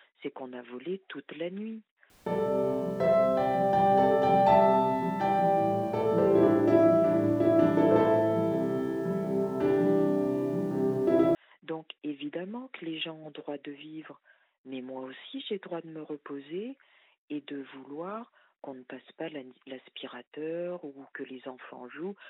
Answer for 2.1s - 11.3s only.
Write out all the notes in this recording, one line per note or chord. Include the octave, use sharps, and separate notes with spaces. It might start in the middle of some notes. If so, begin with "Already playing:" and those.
G3 A4 D5
C3
C3
G3
G3 C5 E5
C3
C3 D5 G5
G3
G3 D5 G5
C3
A4 D5
C3
D5 G5
G3
G3 E5 A5
C3
C3
G3
E3 D5 G5
G3
A2
A2
E3 A4 D5
G3
G4 C5
A2 E4
D4 G4
A2
E3 E4
G3
A2 D4
A2
E3 E4
G3 D4
A2 E4 A4
C5
A2 E4 A4
E3
G3
C3
C3
E3
G3
C3
C3
E3 D4 G4
G3
C3
C3
E3
G3
C3
C3
E3 E4
E4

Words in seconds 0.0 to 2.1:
c'est qu'on a volé toute la nuit.